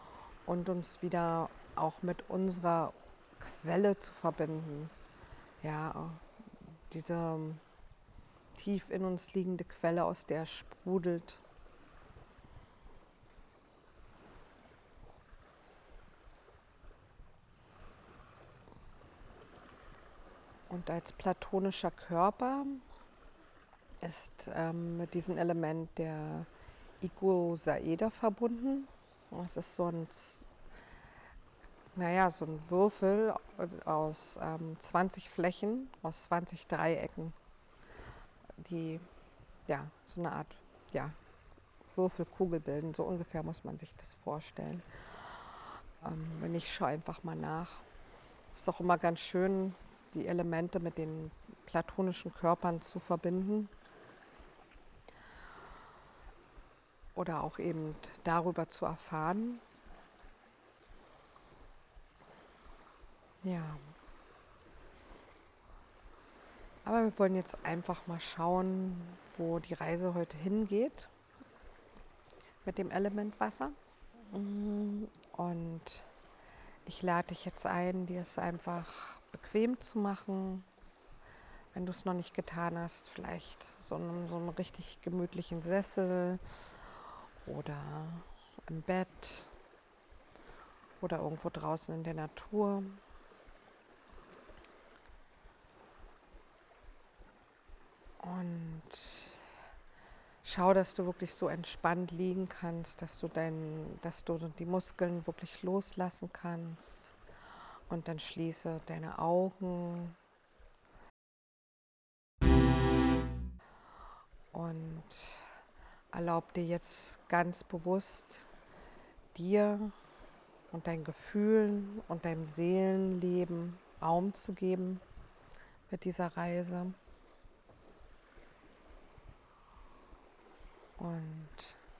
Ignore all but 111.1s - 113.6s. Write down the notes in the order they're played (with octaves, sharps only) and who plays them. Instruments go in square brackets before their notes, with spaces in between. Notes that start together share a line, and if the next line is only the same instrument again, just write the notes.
[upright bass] B1 F#3 [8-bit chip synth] C3 E3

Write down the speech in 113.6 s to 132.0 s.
und erlaub dir jetzt ganz bewusst dir und deinen Gefühlen und deinem Seelenleben Raum zu geben mit dieser Reise. Und